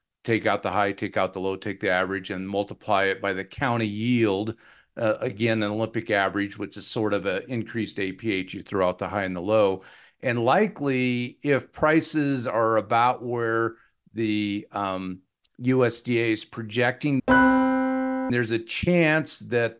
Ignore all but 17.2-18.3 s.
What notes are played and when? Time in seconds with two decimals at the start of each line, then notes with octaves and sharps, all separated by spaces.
17.28 C4 B5 F#6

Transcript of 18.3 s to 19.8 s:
there's a chance that